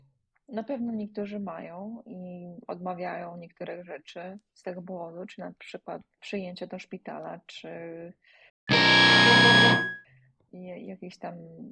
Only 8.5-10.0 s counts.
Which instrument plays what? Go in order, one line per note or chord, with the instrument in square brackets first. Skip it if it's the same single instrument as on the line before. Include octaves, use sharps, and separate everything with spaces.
[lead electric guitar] B1 A#4 [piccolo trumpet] G#6